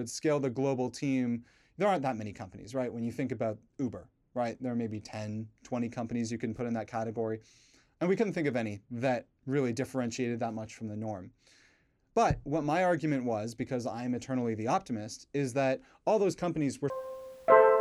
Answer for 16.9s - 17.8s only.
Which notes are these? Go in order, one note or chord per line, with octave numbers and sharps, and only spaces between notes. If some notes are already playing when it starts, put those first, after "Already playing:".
Already playing: C5
A4 C5 E5